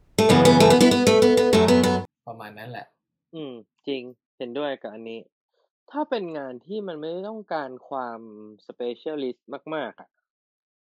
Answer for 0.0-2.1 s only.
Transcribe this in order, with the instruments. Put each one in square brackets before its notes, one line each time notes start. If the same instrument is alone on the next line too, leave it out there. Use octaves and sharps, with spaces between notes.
[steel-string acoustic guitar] A3
F#2 C#3 E3 B3
B3
A3
B3
B3 E4
B3
A3
B3
B3
F#2 F#3 A3
B3
B3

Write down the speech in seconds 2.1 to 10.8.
ประมาณนั้นแหละอืมจริงเห็นด้วยกับอันนี้ถ้าเป็นงานที่มันไม่ได้ต้องการความ specialist มาก ๆอะแบบ